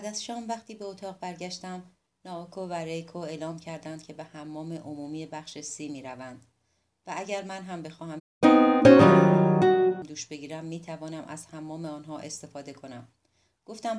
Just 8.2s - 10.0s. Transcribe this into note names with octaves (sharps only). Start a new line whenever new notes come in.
B3 C4 D#4
C#4 F#4 C5 C#5
D#3 F#3 G3 F4
F#4